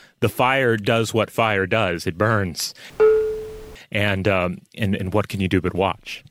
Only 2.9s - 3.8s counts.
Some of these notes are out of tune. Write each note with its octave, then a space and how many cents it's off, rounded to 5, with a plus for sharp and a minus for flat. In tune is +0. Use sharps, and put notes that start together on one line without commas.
A4 -20